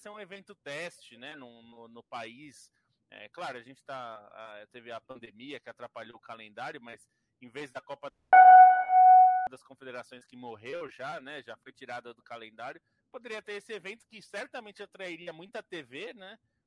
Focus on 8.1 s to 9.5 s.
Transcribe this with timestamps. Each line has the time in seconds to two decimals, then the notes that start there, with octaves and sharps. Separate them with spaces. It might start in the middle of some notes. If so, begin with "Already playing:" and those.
8.33 F#5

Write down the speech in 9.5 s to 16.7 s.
das Confederações que morreu já, né? Já foi tirada do calendário, poderia ter esse evento que certamente atrairia muita TV, né?